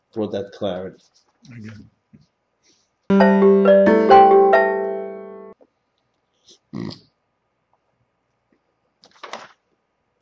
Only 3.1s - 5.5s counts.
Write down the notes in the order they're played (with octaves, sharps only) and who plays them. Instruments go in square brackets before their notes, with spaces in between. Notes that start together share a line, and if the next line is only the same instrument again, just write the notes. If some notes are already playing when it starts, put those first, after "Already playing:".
Already playing: [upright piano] G3
[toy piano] C5 E5 A5
G4
B4 D5
[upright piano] A3 [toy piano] E4
[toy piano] G4 C5 G5 C6
G4
B4 E5 A5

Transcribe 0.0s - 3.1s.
brought that clarity. Again.